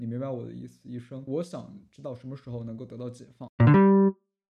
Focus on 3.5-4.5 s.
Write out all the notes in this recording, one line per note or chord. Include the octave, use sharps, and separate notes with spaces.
A#2
D3
G3